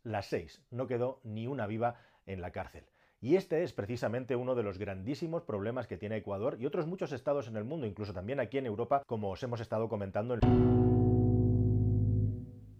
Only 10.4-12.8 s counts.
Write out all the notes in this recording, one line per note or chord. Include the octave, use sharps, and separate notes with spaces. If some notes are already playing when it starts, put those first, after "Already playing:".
G#1 B2 B3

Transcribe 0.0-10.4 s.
Las seis. No quedó ni una viva en la cárcel. Y este es precisamente uno de los grandísimos problemas que tiene Ecuador y otros muchos estados en el mundo, incluso también aquí en Europa, como os hemos estado comentando en